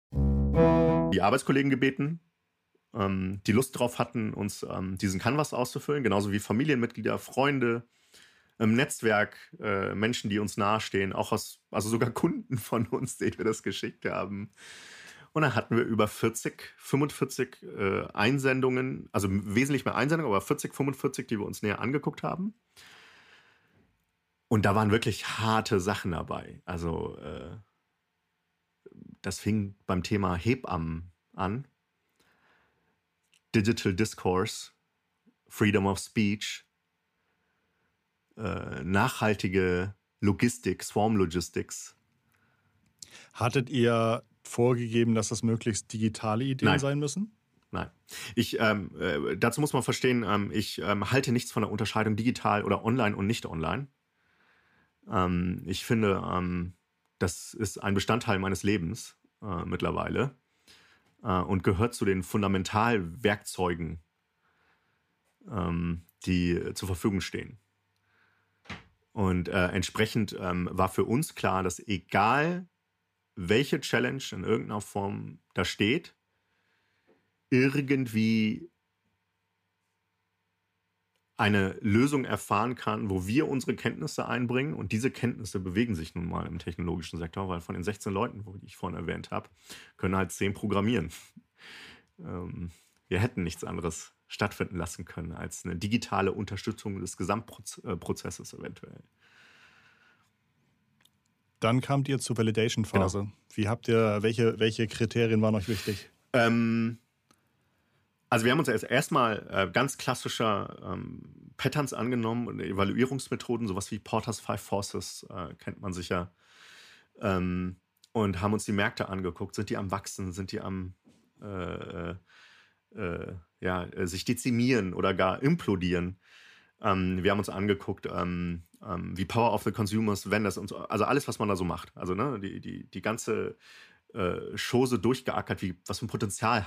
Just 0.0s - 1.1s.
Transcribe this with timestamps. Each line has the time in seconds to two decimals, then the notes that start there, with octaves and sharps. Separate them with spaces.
0.13 C#2
0.55 E3 B3